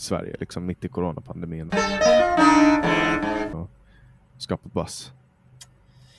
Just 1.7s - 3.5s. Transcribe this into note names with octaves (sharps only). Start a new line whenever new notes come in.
G3 A4
A#3 D#5
F4
D3 D4 D#4
E2 G#2 D3
G#2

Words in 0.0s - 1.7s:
till Sverige, liksom mitt i coronapandemin